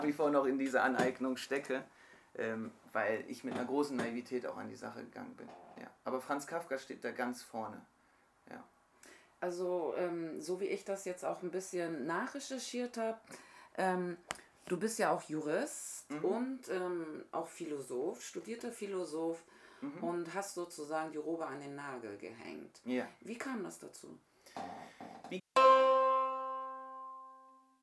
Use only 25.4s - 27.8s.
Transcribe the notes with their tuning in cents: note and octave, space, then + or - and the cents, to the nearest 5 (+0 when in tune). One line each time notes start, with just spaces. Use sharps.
C4 +10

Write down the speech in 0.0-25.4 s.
wie vor noch in dieser Aneignung stecke, ähm, weil ich mit einer großen Naivität auch an die Sache gegangen bin. Ja. Aber Franz Kafka steht da ganz vorne. Also, ähm, so wie ich das jetzt auch ein bisschen nachrecherchiert habe, ähm, du bist ja auch Jurist mhm. und ähm, auch Philosoph, studierter Philosoph mhm. und hast sozusagen die Robe an den Nagel gehängt. Ja. Wie kam das dazu? Wie